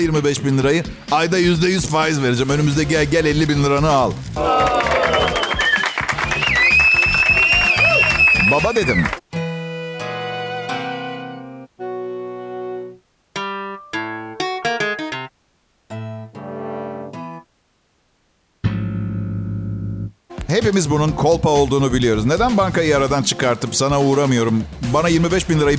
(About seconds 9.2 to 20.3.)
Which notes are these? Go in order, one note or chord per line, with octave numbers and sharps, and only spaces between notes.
E3 B4 D#5
A#2 G#3 G#4 F#5
C3 A#3 C4
B2 F#3 F#4
G3
A2
F#4
A#3
G#3
D#4
C3
A2 E5
G2 C#3 G3 A3
E3 B3
A1 G#2 F3 F#3